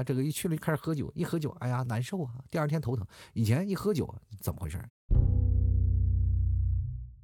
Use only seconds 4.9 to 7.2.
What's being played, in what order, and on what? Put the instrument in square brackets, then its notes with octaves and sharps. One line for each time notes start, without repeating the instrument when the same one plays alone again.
[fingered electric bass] F#1 B1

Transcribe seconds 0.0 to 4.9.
这个一去了就，开始喝酒，一喝酒，哎呀，难受啊！第二天头疼。以前一喝酒怎么回事？